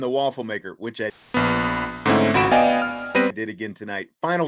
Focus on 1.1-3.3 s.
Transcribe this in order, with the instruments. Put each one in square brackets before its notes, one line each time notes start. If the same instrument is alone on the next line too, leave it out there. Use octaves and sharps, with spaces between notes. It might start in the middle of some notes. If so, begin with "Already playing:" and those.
[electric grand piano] A#1 B3
G#2 D3 A3 C4 C#4 E4
G#1 C#2 F#4 B5 D7 E7
B3 D5 D#5 F5 G5 G#5
F6
G3 B3 C4 B4 A#6 D#7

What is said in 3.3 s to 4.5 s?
did again tonight final